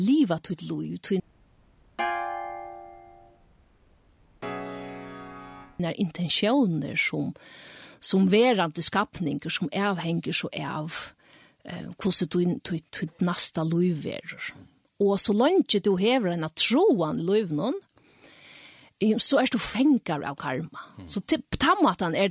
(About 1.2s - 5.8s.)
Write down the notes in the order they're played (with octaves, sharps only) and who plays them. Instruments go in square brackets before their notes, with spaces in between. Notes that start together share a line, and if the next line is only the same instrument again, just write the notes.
[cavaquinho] F4 D5 G5 G#5
[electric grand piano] B2 F#3 C#4 G#4 E5